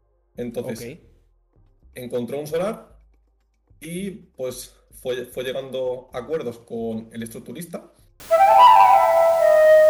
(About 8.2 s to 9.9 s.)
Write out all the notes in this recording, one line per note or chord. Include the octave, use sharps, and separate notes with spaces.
E5
G5
A5
B5
A5
G5
F#5
E5
D#5